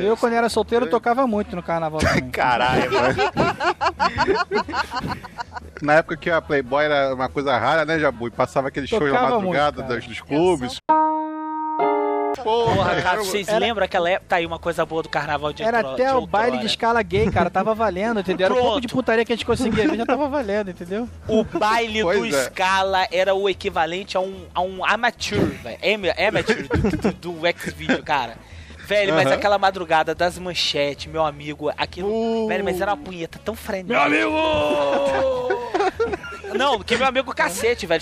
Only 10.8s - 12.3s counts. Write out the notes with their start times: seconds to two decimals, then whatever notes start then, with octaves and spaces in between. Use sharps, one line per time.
10.89 D#4
11.79 D4 G#4 F5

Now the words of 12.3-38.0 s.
Eu Porra, cara, eu- vocês Era- lembram aquela época? Tá aí uma coisa boa do carnaval de Era outro- até de o baile de outrora. escala gay, cara. Tava valendo, entendeu? Era um pouco de Pronto. putaria que a gente conseguia ver, já tava valendo, entendeu? O baile Pois do é. Scala era o equivalente a um, a um amateur, velho. Am- Amateur do, do, do X-Video, cara. Velho, mas aquela madrugada das manchetes, meu amigo, aquilo. Velho, mas era uma punheta tão frenética. Meu amigo! Não, que meu amigo cacete, velho.